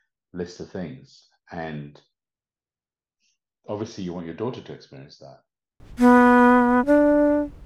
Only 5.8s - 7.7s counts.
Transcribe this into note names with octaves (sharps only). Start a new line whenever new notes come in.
B3
D4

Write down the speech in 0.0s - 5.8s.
list of things. And obviously, you want your daughter to experience that.